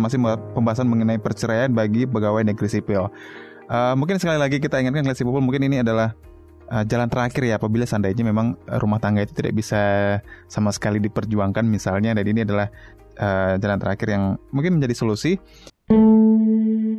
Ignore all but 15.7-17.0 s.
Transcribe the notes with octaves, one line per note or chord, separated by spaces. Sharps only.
A3